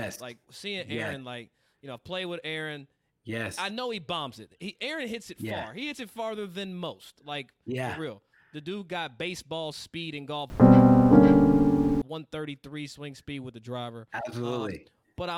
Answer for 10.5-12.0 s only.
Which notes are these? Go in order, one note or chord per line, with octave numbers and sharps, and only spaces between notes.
B2 G3 C4
D3 G3 A#3 C#4